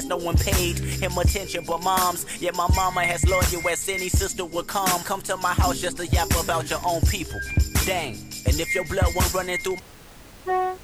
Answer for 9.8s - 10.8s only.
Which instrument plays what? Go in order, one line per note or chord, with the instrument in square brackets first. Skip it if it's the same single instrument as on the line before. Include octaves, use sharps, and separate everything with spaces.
[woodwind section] F#4